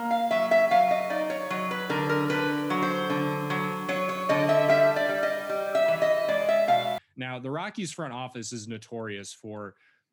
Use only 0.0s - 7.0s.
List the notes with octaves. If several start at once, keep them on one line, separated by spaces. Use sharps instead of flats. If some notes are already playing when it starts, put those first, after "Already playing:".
Already playing: A#3
F5
F#3 E5
E5
F#3 F5
D#5
D#4 D5
C#5
F#3
B4
D3 A#4
A#4
D3 B4
F#3
C5
D3
F#3
F#3 C#5
C#5
D3 D#5
E5
G3 E5
D5
G3
D#5
G3
E5
E3
D#5
G#3 D5
E5
B2 F5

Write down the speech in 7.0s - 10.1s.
Now, the Rockies front office is notorious for